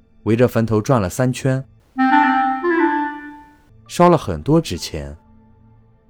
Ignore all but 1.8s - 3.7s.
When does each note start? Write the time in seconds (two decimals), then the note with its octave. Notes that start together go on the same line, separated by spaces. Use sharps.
1.98 C4
2.12 D4
2.24 C4
2.63 F4
2.71 E4
2.80 D4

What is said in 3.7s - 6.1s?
烧了很多纸钱。